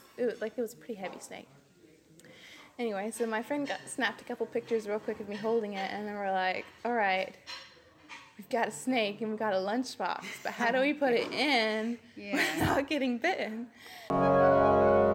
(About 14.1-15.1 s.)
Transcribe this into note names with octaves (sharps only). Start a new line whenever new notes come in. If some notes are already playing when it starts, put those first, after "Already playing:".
Already playing: F#2 C#3 G#3 C#4
G#5
F#5
G#5
F#5